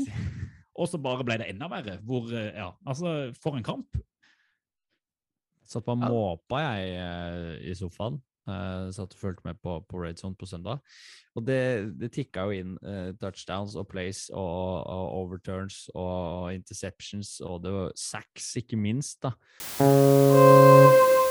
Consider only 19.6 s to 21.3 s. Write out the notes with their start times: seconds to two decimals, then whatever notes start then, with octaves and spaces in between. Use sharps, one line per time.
19.80 C#3
20.33 C5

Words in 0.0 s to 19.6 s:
crazy. Og så bare ble det enda verre. Hvor, eh, ja, altså, For en kamp. Satt på måpa, jeg, eh, i sofaen. Uh, satt og fulgte med på, på Red Zone på søndag. Og det, det tikka jo inn uh, touchdowns og plays og, og overturns og interceptions, og det var sacks, ikke minst, da.